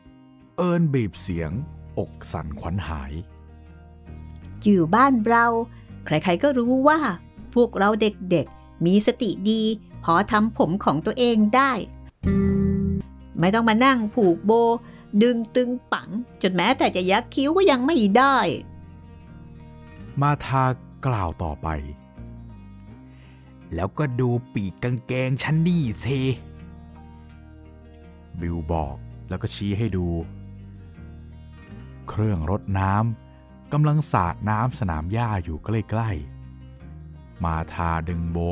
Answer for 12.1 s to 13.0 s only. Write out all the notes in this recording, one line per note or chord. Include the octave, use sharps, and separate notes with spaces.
F1 E2 C3 G3